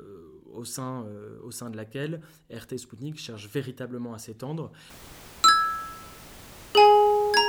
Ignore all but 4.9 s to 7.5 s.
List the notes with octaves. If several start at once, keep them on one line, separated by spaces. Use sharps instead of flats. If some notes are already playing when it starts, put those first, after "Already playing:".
E6 G#6
G#4 G#5
A#5 G#6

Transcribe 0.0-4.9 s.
au, sein, au sein de laquelle RT Sputnik cherche véritablement à s'étendre.